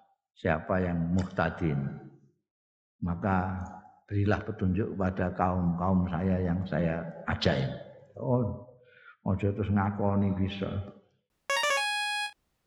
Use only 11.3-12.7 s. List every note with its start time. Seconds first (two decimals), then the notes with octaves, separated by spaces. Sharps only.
11.50 C#5
11.56 A#5
11.63 D5
11.70 C#5
11.77 G#5